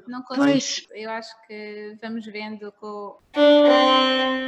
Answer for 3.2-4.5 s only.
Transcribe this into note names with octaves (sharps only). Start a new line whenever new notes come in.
D4
C4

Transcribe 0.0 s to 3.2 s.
Não consigo. Eu acho que vamos vendo com.